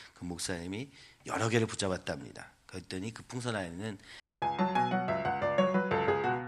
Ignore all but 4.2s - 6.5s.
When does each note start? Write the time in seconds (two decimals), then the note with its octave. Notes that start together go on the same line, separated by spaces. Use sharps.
4.42 C#2 G#5
4.59 F#3 A5
4.75 B2 G#5
4.91 F#3 F#5
5.08 C#2 E5
5.25 C#2 F#5
5.42 C#2 D5
5.58 F#3 C#5
5.74 F#3 B4
5.91 C#2 A4
6.07 C#2 G#4
6.24 B2 F#4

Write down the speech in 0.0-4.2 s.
그 목사님이 여러 개를 붙잡았답니다. 그랬더니 그 풍선 안에는